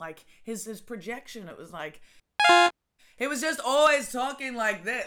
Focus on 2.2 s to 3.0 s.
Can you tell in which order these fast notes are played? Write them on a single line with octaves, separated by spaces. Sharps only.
G#5 F5 F4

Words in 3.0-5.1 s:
he was just always talking like this.